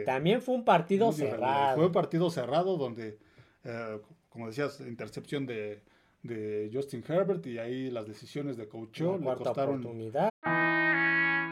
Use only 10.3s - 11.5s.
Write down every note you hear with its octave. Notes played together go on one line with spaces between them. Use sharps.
E3 D#4
C#4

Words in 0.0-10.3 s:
y también fue un partido cerrado. Fue un partido cerrado donde, eh, como decías, intercepción de, de Justin Herbert y ahí las decisiones de coacheo le costaron,